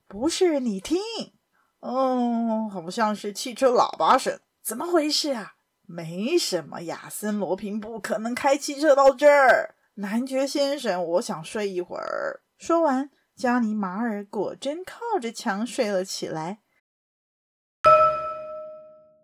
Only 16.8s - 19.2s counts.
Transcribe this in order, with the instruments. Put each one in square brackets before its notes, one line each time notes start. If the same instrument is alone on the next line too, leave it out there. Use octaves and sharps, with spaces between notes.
[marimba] D#5 E6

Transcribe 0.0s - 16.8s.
”“不是，你听。”“哦，好像是汽车喇叭声。”“怎么回事啊？”“没什么，亚森罗平不可能开汽车到这儿。”“男爵先生，我想睡一会儿。”说完，加尼马尔果真靠着墙睡了起来。